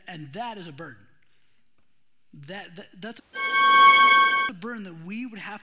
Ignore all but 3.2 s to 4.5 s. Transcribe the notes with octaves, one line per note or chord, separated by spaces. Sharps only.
C#6 G6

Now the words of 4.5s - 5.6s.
a burden that we would have